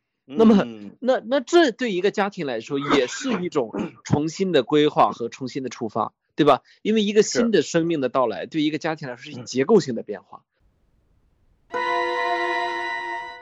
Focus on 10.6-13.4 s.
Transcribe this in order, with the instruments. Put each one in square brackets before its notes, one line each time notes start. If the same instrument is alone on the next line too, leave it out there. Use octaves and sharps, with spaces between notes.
[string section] F4 [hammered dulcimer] B4 [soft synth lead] A#5 [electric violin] B5 B6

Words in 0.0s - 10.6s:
那么嗯那那这对一个家庭来说也是一种重新的规划和重新的出发，对吧？因为一个新的生命的到来，对一个家庭来说是结构性的变化，